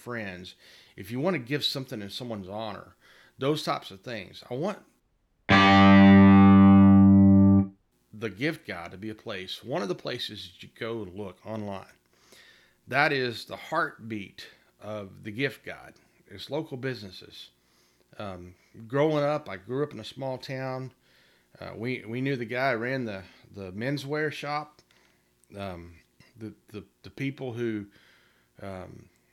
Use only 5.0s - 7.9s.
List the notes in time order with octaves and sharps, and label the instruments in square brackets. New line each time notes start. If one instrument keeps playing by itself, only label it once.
[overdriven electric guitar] G2 G4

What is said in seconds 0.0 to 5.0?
friends, if you want to give something in someone's honor, those types of things, I want